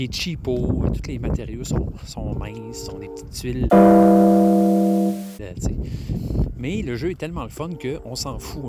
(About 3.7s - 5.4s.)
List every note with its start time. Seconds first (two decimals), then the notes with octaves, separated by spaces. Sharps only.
3.71 G3 E4 B4 D5 D#5 F5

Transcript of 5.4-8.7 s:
euh. Mais le jeu est tellement le fun qu'on s'en fout